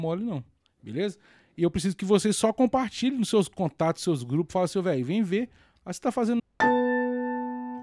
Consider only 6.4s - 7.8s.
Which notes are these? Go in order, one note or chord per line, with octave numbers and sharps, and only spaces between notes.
B3 A5 A6